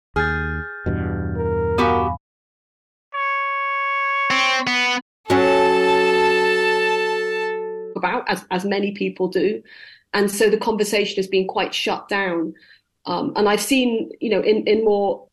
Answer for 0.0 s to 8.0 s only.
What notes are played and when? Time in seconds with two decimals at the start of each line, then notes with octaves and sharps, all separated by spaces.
0.16 D#2 G#4 F6 G6 A6
0.86 E2 G2 B2
1.37 A#4
1.78 B3 F#4 G4 F5 G#5 B5
3.15 C#5
4.31 C4
4.67 B3
5.30 F#3 C#4 A4 A5